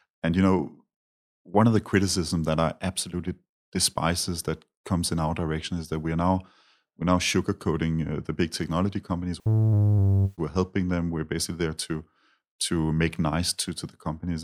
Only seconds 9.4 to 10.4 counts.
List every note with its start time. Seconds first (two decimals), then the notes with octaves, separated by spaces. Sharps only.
9.46 A2
9.72 G#2
9.98 G2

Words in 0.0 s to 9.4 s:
And you know, one of the criticism that I absolutely despises that comes in our direction is that we are now we're now sugarcoating uh, the big technology companies.